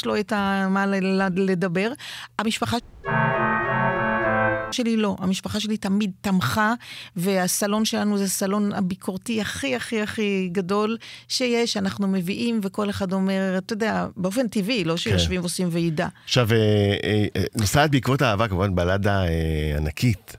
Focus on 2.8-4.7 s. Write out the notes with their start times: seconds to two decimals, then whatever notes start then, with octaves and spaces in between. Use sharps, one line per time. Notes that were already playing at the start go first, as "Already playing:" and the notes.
3.04 C3 D#3 A3 C#5
3.34 A#2 A3 D#5
3.63 C3 F#3 A3 C#5
3.94 A#2 A3
4.23 A2 A3 C5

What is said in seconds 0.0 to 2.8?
לו את ה- מה לדבר. המשפחה